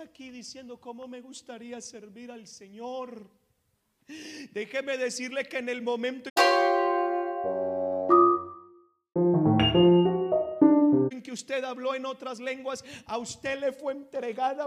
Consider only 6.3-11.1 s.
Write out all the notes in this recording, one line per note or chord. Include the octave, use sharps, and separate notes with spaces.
F4 G4 C#5 C6
F#2
F4 D6 D#6
F3
D#3
A2
F7
F3
F#4
D#5
D4
C3